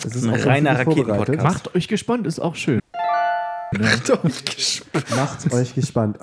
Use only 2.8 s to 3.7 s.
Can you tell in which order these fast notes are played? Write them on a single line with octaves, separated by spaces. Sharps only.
F5 A5 E5 D6 F#6